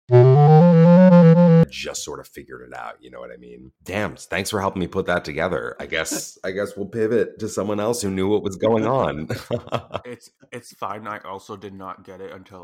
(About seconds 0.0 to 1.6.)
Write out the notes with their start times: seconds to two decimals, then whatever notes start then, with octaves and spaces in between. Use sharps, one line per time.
0.11 B2
0.23 C3
0.36 D3
0.48 D#3
0.60 F3
0.73 E3
0.85 F3
0.98 F#3
1.10 F3
1.23 E3
1.35 F3
1.48 E3